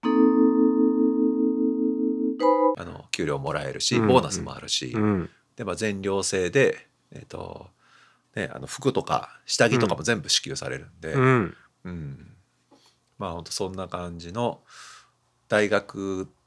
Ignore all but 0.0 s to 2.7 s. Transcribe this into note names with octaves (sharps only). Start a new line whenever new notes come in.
A#3 C4 D#4 A4
D#4 B4 C5 G#5 B5